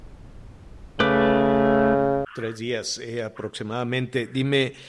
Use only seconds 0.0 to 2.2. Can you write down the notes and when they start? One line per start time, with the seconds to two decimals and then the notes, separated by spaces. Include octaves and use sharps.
1.00 C#3 A3 B4 D6